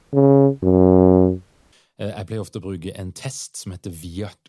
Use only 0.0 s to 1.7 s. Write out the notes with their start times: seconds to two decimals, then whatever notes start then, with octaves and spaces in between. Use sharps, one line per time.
0.13 C#3
0.63 F#2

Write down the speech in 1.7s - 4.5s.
Eh, jeg pleier ofte å bruke en test som heter Via